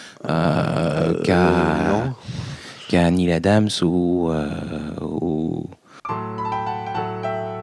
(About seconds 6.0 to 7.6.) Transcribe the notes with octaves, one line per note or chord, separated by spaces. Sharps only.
D6
A2 F#3 A3 A5 C6
B5
A5
G5 B5
F#5 A5
G5
A2 F#3 A3 F#5 A5
E5 G5